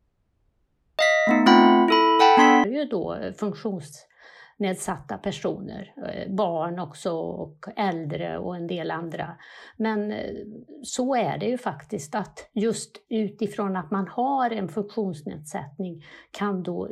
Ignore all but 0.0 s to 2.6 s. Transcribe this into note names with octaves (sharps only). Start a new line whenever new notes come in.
D#5 F5 B6
A3 B3 D#4
A3 C4 F4 F#5 B5
E4 A4 B5
A4 F#5 G5 A5 B5
B3 D4 C6 B6